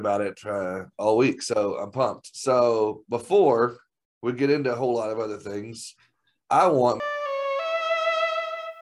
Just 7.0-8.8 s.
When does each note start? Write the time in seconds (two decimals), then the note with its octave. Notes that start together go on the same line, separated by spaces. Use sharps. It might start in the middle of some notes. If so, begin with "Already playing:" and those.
Already playing: D5
7.26 C#5
7.59 E5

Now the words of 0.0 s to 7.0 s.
about it uh, all week, so I'm pumped. So before we get into a whole lot of other things, I want